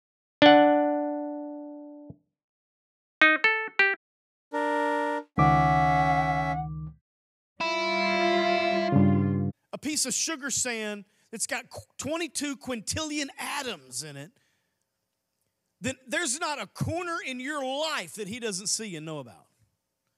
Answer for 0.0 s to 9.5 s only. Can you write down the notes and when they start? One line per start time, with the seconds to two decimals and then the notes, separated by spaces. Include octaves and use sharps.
0.42 D4 F#5
3.22 D#4
3.44 A4
3.79 G4
4.53 D4 A#4
5.38 C#2 D#3 C#4 E5 F#5 D6
7.61 G3 E4 F4
8.92 G2 C#3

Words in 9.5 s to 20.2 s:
a piece of sugar sand that's got 22 quintillion atoms in it, then there's not a corner in your life that he doesn't see and know about.